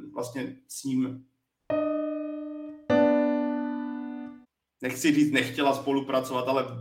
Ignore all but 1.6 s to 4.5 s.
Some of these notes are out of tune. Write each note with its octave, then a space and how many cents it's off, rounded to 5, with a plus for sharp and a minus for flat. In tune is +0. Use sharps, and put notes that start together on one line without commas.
D4 +35 D#5 +0
B3 +0 D4 +0 B4 +0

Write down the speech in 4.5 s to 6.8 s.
nechci říct, nechtěla spolupracovat, ale